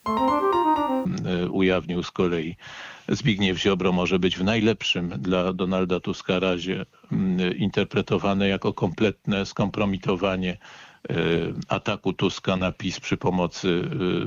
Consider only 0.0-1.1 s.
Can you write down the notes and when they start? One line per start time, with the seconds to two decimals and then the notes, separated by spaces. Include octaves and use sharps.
0.06 A3 C6
0.17 C4 A#5
0.28 D4 C6
0.41 G4
0.53 F4 A#5
0.64 D#4
0.76 D4 A#5
0.87 C4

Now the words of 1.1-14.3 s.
e, ujawnił z kolei Zbigniew Ziobro może być w najlepszym dla Donalda Tuska razie interpretowane jako kompletne skompromitowanie e, ataku Tuska na PiS przy pomocy